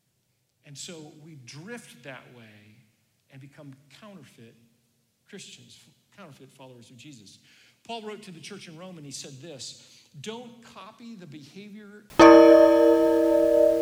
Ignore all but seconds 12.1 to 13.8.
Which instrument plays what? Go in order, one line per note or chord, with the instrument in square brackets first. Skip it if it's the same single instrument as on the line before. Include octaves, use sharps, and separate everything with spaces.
[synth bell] E4 A#4 D5 D#5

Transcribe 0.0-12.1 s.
And so we drift that way and become counterfeit Christians, counterfeit followers of Jesus. Paul wrote to the church in Rome and he said this Don't copy the behavior